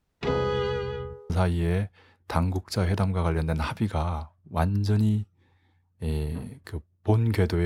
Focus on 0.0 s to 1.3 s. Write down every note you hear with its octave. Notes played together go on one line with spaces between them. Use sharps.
E1 C2 G#4 B4